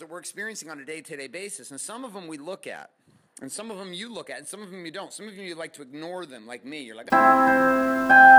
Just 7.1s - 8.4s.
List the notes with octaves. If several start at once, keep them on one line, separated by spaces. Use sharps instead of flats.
C4 E4
C5
G5 G#5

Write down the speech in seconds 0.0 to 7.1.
that we're experiencing on a day to day basis, and some of them we look at. And some of them you look at, and some of them you don't. Some of you like to ignore them, like me. You're like,